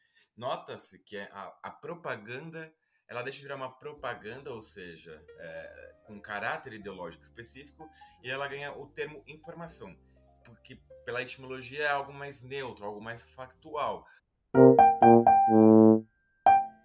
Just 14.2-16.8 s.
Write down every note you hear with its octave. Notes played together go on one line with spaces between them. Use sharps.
C3 A#4
G5
A#2 G5
G5
A2
G5